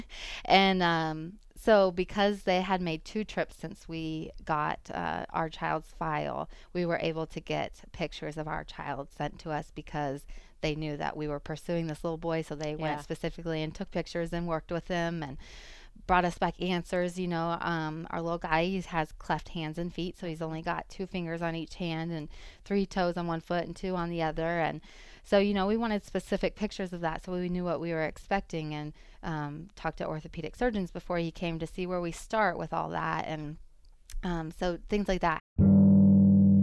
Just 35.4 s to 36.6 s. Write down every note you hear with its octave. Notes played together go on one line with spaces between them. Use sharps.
G2 D#3 G3